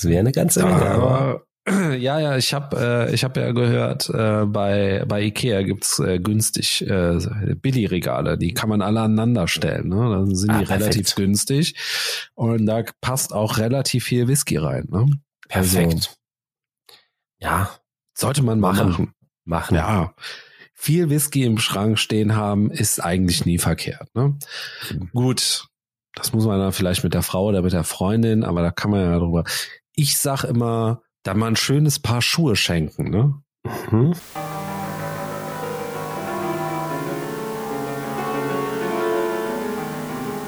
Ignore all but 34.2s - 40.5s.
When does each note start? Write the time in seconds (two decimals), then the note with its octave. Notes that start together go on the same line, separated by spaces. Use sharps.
34.35 D#3 D5
34.51 G2
34.68 G2
34.83 G#1
34.99 G#1
35.15 G#1
35.31 G#1
35.48 G#1 B4
35.63 G#1 A#4
35.79 D#3
35.95 G#1 F#4
36.11 G2
36.17 E4
36.26 G2 F4
36.42 D#3
36.48 E4
36.59 D#3
36.70 D#3 E4
36.90 C#3 F4
37.06 F#3
37.22 A3
37.38 A3
37.55 D2
37.71 C#3
37.86 C#3
38.03 D2
38.18 A3 F#4
38.34 C#3
38.50 F#3
38.66 A3
38.81 F#3 F4
38.91 E4
38.98 A3 F4
39.14 F#3
39.29 A3
39.45 E2
39.61 G#3
39.77 D#3
39.93 E2
40.09 C3
40.25 G#3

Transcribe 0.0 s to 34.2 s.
wäre eine ganze Menge. aber ja, ja, ich habe äh, ich habe ja gehört, äh, bei bei Ikea gibt's äh, günstig äh, Billigregale, die kann man alle aneinander stellen, ne? Dann sind ah, die perfekt. relativ günstig und da passt auch relativ viel Whisky rein, ne? Perfekt. Also, ja, sollte man machen. Machen. machen. Ja. Viel Whisky im Schrank stehen haben ist eigentlich nie verkehrt, ne? Mhm. Gut. Das muss man dann vielleicht mit der Frau oder mit der Freundin, aber da kann man ja drüber. Ich sag immer, dann mal ein schönes Paar Schuhe schenken, ne? Mhm.